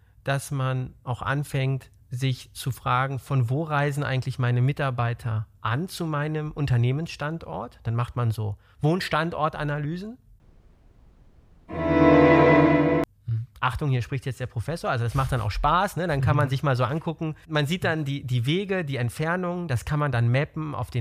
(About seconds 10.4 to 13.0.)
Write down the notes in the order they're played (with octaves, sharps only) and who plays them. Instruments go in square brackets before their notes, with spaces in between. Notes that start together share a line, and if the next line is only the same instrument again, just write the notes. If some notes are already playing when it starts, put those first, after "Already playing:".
[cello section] E2 D3 D#3 E4 F4 B4